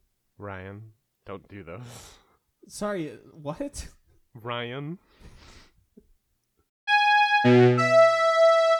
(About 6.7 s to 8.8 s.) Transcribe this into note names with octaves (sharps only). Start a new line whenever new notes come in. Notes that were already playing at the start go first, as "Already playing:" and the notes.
G#5
B2
E5